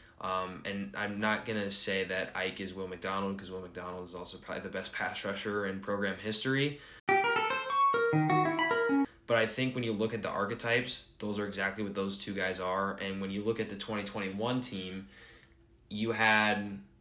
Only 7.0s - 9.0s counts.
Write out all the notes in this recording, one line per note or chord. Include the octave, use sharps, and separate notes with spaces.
G4
A#4
A4
C5
C#6
A#4
D#3
F#4
E4
B5
A#4
C#4